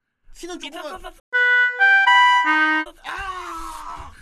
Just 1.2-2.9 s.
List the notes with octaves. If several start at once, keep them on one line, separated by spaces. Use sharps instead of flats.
B4
G5
B5
D#4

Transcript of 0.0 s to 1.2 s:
키는 조금만,